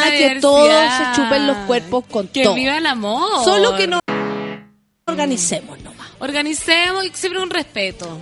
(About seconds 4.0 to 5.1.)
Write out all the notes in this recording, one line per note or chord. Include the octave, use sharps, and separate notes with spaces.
E2 C#3 E3 G#3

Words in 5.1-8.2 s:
organicemos. Organicemos y siempre un respeto.